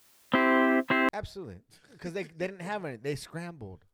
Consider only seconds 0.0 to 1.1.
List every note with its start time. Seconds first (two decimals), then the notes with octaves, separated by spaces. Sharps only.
0.34 C4 E4 G4 C5
0.90 C4 E4 G4 C5